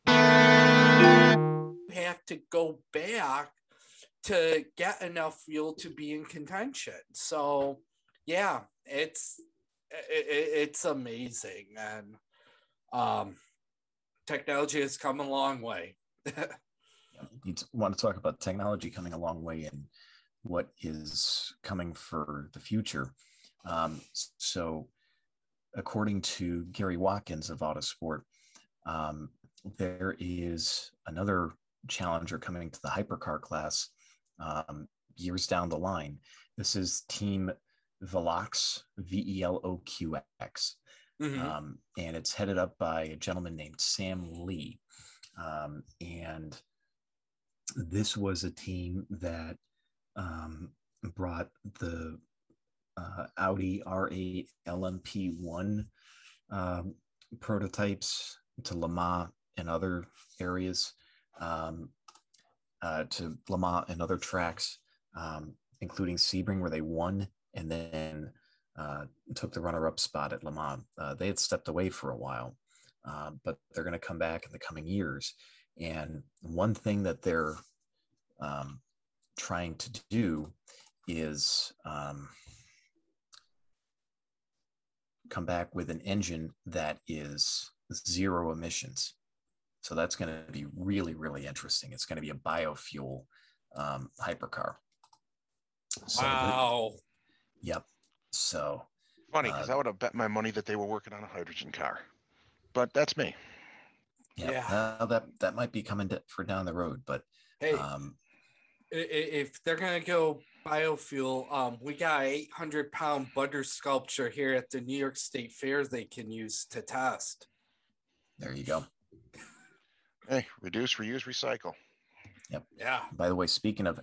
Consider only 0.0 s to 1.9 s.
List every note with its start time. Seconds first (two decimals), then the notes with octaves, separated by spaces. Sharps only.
0.08 D#3 A3 B3
1.00 F4 G5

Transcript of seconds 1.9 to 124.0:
have to go back to get enough fuel to be in contention. So, yeah, it's it, it's amazing, and um, technology has come a long way. you want to talk about technology coming a long way and what is coming for the future. Um, so, according to Gary Watkins of Autosport, um, there is another challenger coming to the hypercar class um, years down the line. This is Team Veloqx, V E L O Q X. Mhm. um, and it's headed up by a gentleman named Sam Li. Um, and this was a team that um, brought the uh, Audi R8 LMP1 um, prototypes to Le Mans and other areas, um, uh, to Le Mans and other tracks, um, including Sebring, where they won, and then uh, took the runner-up spot at Le Mans. Uh, they had stepped away for a while, uh, but they're going to come back in the coming years. And one thing that they're um, trying to do is um, come back with an engine that is zero emissions. So that's going to be really, really interesting. It's going to be a biofuel um, hypercar. So the- Wow. yep. So Funny, because Uh, I would have bet my money that they were working on a hydrogen car. But that's me. yeah, Yeah. uh, that that might be coming to, for down the road, but Hey, um, i- i- if they're gonna go biofuel, um, we got an 800 pound butter sculpture here at the New York State Fair they can use to test. there you go. Hey, reduce, reuse, recycle. Yep. Yeah. By the way, speaking of